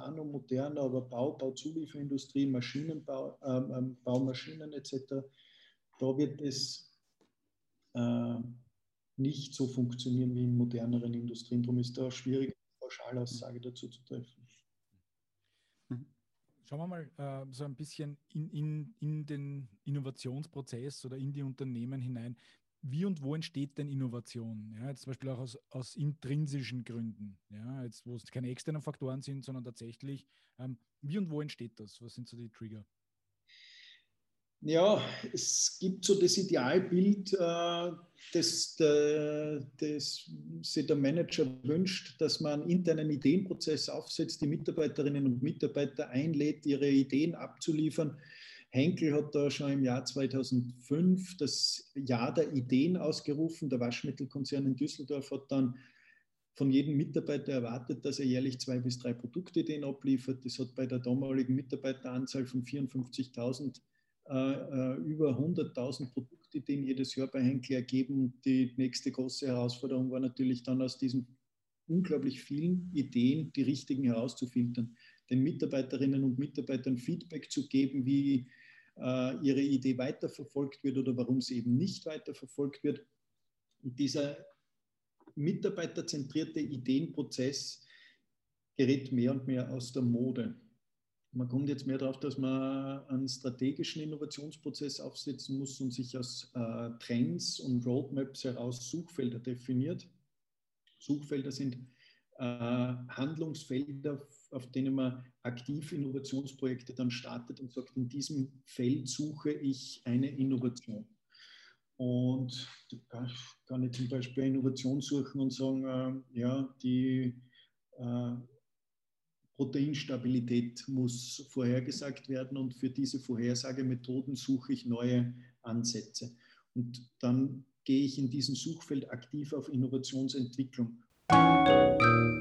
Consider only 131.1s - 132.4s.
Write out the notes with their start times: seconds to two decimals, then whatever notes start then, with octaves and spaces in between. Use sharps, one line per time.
131.30 D#2 E3 C#4 F#5 C#6
131.66 B1 G#4 B4 C#5
132.00 A#2 D#6 E6 G6 D7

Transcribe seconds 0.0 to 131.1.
auch noch moderner, aber Bau, Bauzulieferindustrie, Maschinenbau, ähm, ähm, Baumaschinen etc., da wird es äh, nicht so funktionieren wie in moderneren Industrien. Darum ist da schwierig, eine Pauschalaussage dazu zu treffen. Mhm. Schauen wir mal äh, so ein bisschen in, in, in den Innovationsprozess oder in die Unternehmen hinein wie und wo entsteht denn Innovation? Ja, jetzt zum Beispiel auch aus, aus intrinsischen Gründen, ja, jetzt wo es keine externen Faktoren sind, sondern tatsächlich, ähm, wie und wo entsteht das? Was sind so die Trigger? Ja, es gibt so das Idealbild, äh, das, der, das sich der Manager wünscht, dass man einen internen Ideenprozess aufsetzt, die Mitarbeiterinnen und Mitarbeiter einlädt, ihre Ideen abzuliefern Henkel hat da schon im Jahr 2005 das Jahr der Ideen ausgerufen. Der Waschmittelkonzern in Düsseldorf hat dann von jedem Mitarbeiter erwartet, dass er jährlich zwei bis drei Produktideen abliefert. Das hat bei der damaligen Mitarbeiteranzahl von 54.000 äh, äh, über 100.000 Produktideen jedes Jahr bei Henkel ergeben. Die nächste große Herausforderung war natürlich dann aus diesen unglaublich vielen Ideen die richtigen herauszufiltern, den Mitarbeiterinnen und Mitarbeitern Feedback zu geben, wie äh, ihre Idee weiterverfolgt wird oder warum sie eben nicht weiterverfolgt wird. Und dieser mitarbeiterzentrierte Ideenprozess gerät mehr und mehr aus der Mode. Man kommt jetzt mehr darauf, dass man einen strategischen Innovationsprozess aufsetzen muss und sich aus äh, Trends und Roadmaps heraus Suchfelder definiert. Suchfelder sind äh, Handlungsfelder, auf denen man aktiv Innovationsprojekte dann startet und sagt, in diesem Feld suche ich eine Innovation. Und da kann ich zum Beispiel Innovation suchen und sagen, äh, ja, die äh, Proteinstabilität muss vorhergesagt werden und für diese Vorhersagemethoden suche ich neue Ansätze. Und dann gehe ich in diesem Suchfeld aktiv auf Innovationsentwicklung.